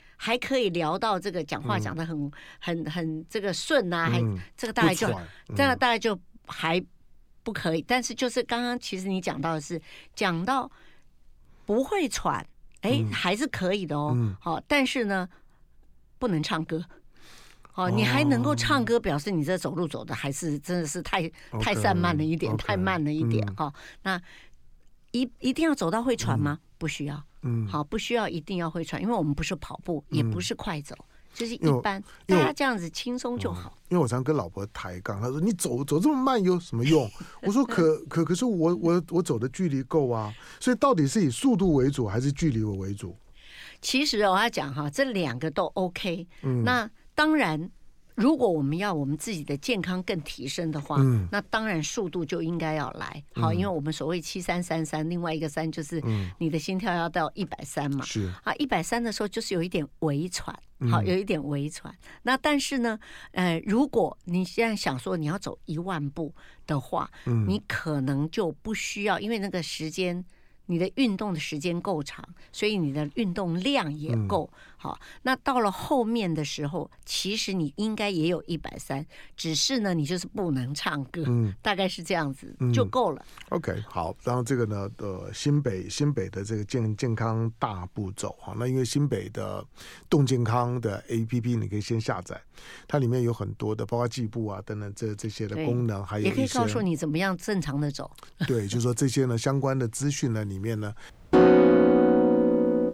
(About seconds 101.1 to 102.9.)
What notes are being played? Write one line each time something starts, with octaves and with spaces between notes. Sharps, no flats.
F3 A#3 B3 C#4 D#4 F#4